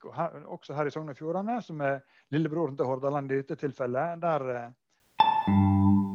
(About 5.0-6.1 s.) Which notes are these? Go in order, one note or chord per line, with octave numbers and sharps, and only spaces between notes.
A5
G2